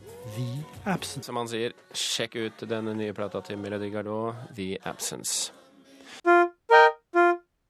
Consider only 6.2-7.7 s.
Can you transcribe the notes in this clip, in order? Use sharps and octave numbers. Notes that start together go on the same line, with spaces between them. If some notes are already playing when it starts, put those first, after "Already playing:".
F4
A#4 D#5 G5
F4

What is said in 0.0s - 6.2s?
The Absence. Som han sier, sjekk ut denne nye plata til Melody Gardot, The Absence.